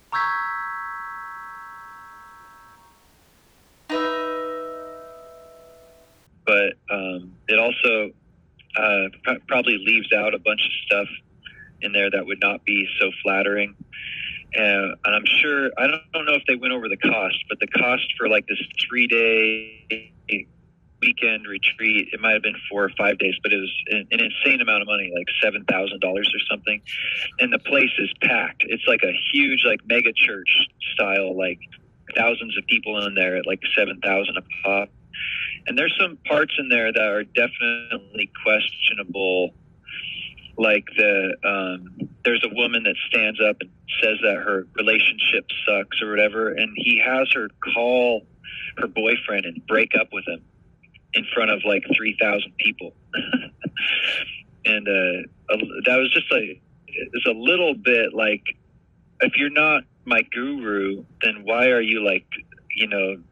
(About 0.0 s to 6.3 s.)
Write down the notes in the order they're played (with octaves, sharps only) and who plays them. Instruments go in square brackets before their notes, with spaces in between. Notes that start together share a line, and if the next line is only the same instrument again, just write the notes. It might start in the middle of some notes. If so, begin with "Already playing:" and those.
[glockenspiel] A#5 C#6 E6 G6 G#6 B6
[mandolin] D#4 B4 E5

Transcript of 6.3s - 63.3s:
but um, it also uh, pro- probably leaves out a bunch of stuff in there that would not be so flattering. Uh, and I'm sure I don't, don't know if they went over the cost, but the cost for like this three day weekend retreat, it might have been four or five days, but it was an, an insane amount of money, like seven thousand dollars or something. And the place is packed. It's like a huge, like mega church style, like thousands of people in there at like seven thousand a pop. And there's some parts in there that are definitely questionable. Like the um, there's a woman that stands up and says that her relationship sucks or whatever, and he has her call her boyfriend and break up with him in front of like 3,000 people. and uh, a- that was just like, it's a little bit like, if you're not my guru, then why are you like, you know,